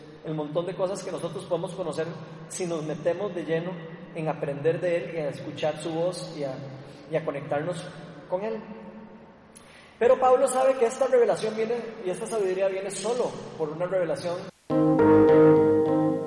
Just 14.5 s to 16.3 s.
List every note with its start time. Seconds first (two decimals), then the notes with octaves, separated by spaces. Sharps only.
14.70 D#3 C4
14.99 G#2 A#4
15.28 D#3 C4
15.56 G#2
15.86 D#3 C4